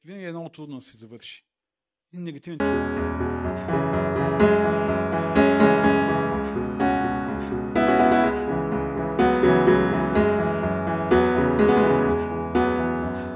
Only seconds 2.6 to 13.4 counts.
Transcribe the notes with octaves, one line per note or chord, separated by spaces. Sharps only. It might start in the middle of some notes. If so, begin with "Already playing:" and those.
Already playing: E2 G#3 C#4
B2
E2
B2
F#2
C#3 E3
F#2
C#3 E3
F#2 G#3
E3
F#2
E3
F#2 G#3 C#4
C#3 E3 G#3 C#4
F#2 G#3 C#4
C#3 E3
C#2
B2
C#2 C#4 F#4
B2
C#2
B2
C#2 B3 E4
C#4 F#4
B2 B3 E4
B3 E4
C#2 G#3
C#3 E3
C#2
C#3 E3
C#2 F#3 B3
C#3 E3 F#3
C#2 F#3
C#3 E3
F#2 G#3
E3
F#2
E3
E2 F#3 B3
C#3 E3
E2 G#3
B3
G#3
C#3 E3
E2
E3
E2 F#3 B3
E3
F#2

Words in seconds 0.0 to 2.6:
винаги е много трудно да се завърши. Негативен